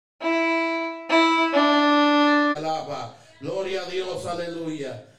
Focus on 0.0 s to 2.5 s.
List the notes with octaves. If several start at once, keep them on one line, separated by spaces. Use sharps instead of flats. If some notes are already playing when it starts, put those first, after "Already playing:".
E4
E4
D4